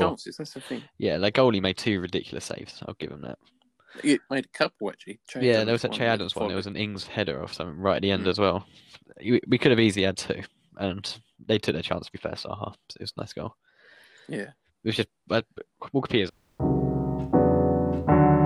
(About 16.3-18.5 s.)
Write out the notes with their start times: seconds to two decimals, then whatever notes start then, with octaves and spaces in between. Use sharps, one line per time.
16.60 C#2 C3 D#3 F#3
17.33 E2 C#3 F#3 B3 D4
18.07 D#2 D3 F#3